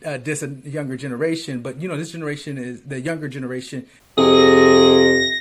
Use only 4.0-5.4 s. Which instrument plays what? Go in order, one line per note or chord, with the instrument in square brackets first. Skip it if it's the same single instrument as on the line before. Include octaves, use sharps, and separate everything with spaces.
[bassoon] F2 [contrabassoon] C3 [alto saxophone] G#4 [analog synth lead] A#6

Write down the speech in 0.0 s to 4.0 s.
uh, diss a younger generation, but you know, this generation is the younger generation.